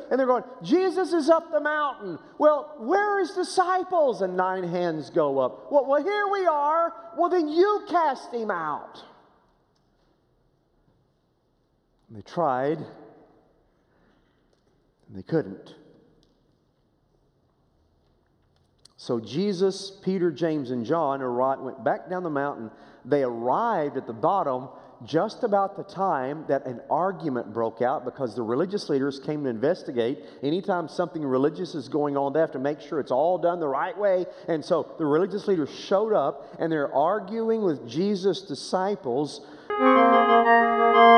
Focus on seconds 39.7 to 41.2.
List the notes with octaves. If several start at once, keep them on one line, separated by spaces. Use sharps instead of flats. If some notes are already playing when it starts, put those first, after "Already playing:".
Already playing: G#4
C4
C#6
A#3 C6
G#4 C6
A#3 C6
A#3 A#5
G#4
A#3
A#3 C6